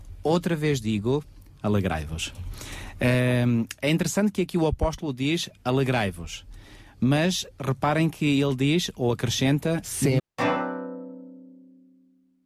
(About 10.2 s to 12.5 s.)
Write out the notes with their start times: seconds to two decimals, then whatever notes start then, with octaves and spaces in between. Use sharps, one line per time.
10.38 F#3 C4 D4 E4 B4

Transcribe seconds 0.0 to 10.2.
outra vez digo, alegrai-vos. É interessante que aqui o apóstolo diz alegrai-vos. Mas reparem que ele diz, ou acrescenta, sempre.